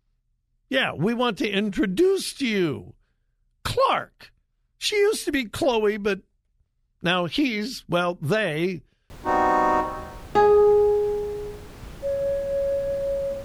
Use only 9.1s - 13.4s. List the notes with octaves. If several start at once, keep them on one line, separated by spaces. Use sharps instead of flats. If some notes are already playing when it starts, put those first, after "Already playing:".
G3 B3 C4 D#4 F#4
G#4
C#5